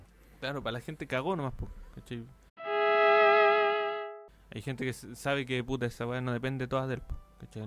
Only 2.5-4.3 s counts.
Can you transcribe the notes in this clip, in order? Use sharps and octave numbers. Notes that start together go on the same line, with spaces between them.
G#4 E5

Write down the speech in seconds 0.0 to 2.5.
Claro, para la gente cagó nomás, po, ¿cachai?